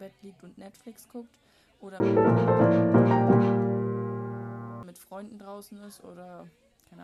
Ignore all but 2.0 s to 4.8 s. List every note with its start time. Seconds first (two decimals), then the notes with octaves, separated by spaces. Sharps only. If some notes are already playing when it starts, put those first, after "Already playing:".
Already playing: A2 G3 A#3
2.17 A4
2.24 A#2 F3 A3 A#4
2.36 A#4
2.48 A4 C5
2.59 A2 F3 A#3 A#4 D5
2.94 A#2 G3 A#3 C5 D#5
3.11 G5 A#5
3.28 A#2 G3 A#3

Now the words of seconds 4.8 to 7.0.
mit Freunden draußen ist oder, keine